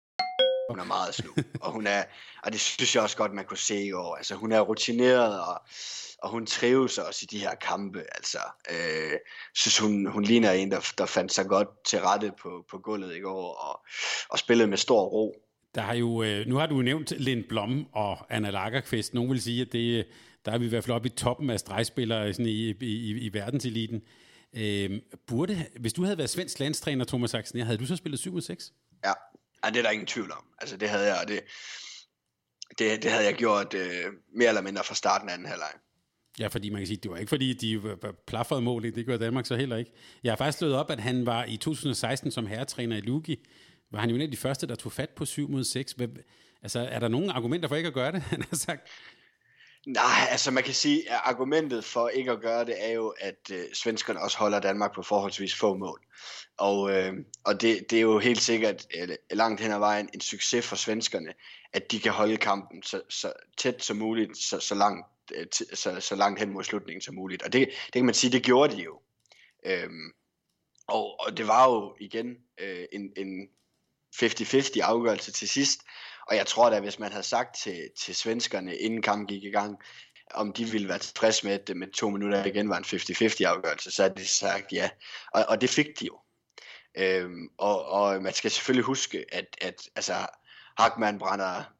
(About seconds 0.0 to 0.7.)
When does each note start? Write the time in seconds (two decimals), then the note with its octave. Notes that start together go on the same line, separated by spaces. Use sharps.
0.19 F#5
0.39 C5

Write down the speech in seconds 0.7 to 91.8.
hun er meget snu. og, hun er, og det synes jeg også godt, man kunne se i år. Altså, hun er rutineret, og, og hun trives også i de her kampe. Altså, øh, synes hun, hun ligner en, der, der fandt sig godt til rette på, på gulvet i går, og, og spillede med stor ro. Der har jo, øh, nu har du nævnt Lind Blom og Anna Lagerqvist. Nogen vil sige, at det, der er vi i hvert fald oppe i toppen af stregspillere sådan i, i, i, verdenseliten. Øh, burde, hvis du havde været svensk landstræner, Thomas Axen, havde du så spillet 7 6? Ja, ja, det er der ingen tvivl om. Altså det havde jeg, det, det, det havde jeg gjort øh, mere eller mindre fra starten af anden halvleg. Ja, fordi man kan sige, det var ikke fordi, de plafrede mål, det gør Danmark så heller ikke. Jeg har faktisk slået op, at han var i 2016 som herretræner i Lugi, var han jo en af de første, der tog fat på 7 mod 6. Altså, er der nogle argumenter for ikke at gøre det, han har sagt? Nej, altså man kan sige, at argumentet for ikke at gøre det er jo, at øh, svenskerne også holder Danmark på forholdsvis få mål. Og, øh, og det, det er jo helt sikkert øh, langt hen ad vejen en succes for svenskerne, at de kan holde kampen så, så tæt som muligt, så, så, langt, øh, så, så langt hen mod slutningen som muligt. Og det, det kan man sige, det gjorde de jo. Øh, og, og det var jo igen øh, en, en 50-50 afgørelse til sidst. Og jeg tror da, hvis man havde sagt til, til svenskerne, inden kampen gik i gang, om de ville være tilfredse med, at det med to minutter igen var en 50-50 afgørelse, så havde de sagt ja. Og, og det fik de jo. Øhm, og, og man skal selvfølgelig huske, at, at altså, Hackman brænder,